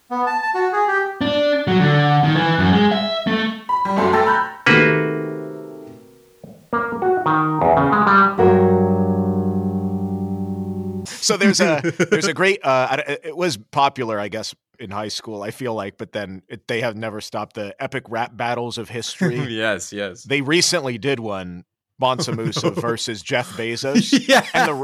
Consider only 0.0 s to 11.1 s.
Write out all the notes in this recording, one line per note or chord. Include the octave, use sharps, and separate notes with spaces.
B3
A5
A5
F#4
G#4
G4
D4
F#3
D3
D#3
E3
F#2
G#3
E5
A3
B5
G3
F#1 F#2 A3 F#4 C6
A3 A4 G5 E6 A6 A#6
A#5 B5 F#6 G6
C3 D#3 A3 A#3 F#4 B4
A#3
F#4
D#3
E2
C#3
G#3
G3
G2 F#3 F#4 A#4 C#5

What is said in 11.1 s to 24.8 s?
So there's a there's a great. Uh, it was popular, I guess, in high school. I feel like, but then it, they have never stopped the epic rap battles of history. yes yes they recently did one, Mansa Musa versus Jeff Bezos. yeah And the,